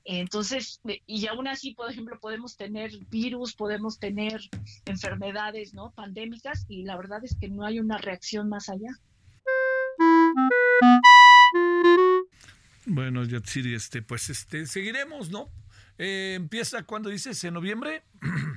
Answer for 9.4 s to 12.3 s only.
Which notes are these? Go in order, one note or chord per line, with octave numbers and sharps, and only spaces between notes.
C5
E4
C4
B4
B3
B5
F4
F4
F#4